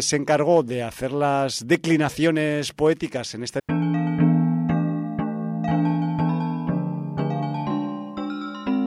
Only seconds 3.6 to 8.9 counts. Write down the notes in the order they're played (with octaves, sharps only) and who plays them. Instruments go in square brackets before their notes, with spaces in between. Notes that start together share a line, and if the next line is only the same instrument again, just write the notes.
[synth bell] E3 B3 D4 A5
G#5
F5
G#5
E3 B3 D4
E3 A3 D4 F5
E3 A3 D4
F5
E3 B3 D4 G#5
A5
G#5
E3 B3 D4 A5
B5
A5
D3 F3 A3 D4
D3 F3 A3 D4 G#5
F5
G#5
A5
G#3 D4 C6
G#3 D4 E6
F6
E6
C6
G#3 C4 B5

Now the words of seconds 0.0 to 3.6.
se encargó de hacer las declinaciones poéticas en esta